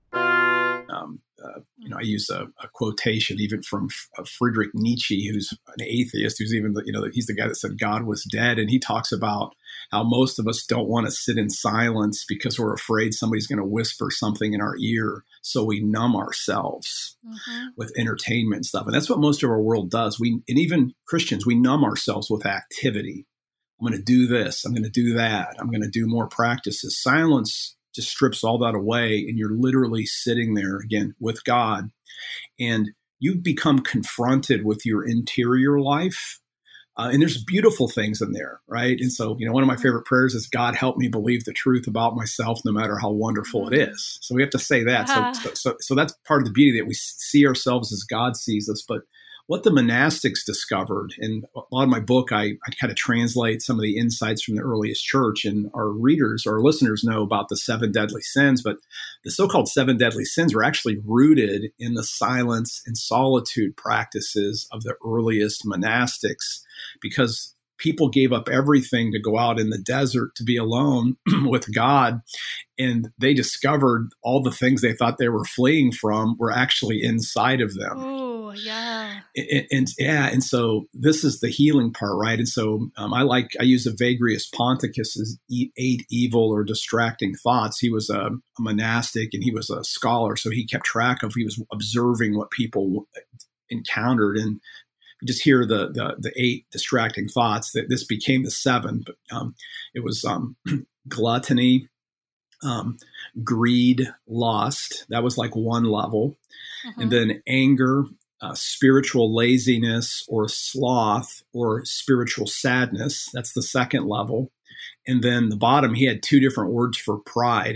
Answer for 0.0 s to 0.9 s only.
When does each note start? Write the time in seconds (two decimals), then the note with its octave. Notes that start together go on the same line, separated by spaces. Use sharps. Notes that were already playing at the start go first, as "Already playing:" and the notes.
0.14 B2 F4